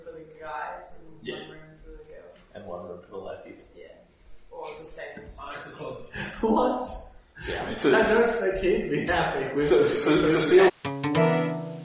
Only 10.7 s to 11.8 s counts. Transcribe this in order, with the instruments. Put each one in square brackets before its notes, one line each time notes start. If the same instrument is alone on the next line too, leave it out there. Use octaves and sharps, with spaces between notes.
[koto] C#3
D3
[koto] E3 [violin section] B3 D4 A#4 E5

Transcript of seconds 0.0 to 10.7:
for the guys and Yeah. one room for the girls. And one room for the lackeys. Yeah. Or the stables. I like the closet. What? Yeah, I mean, so, I don't think he'd be happy with so, so Cecile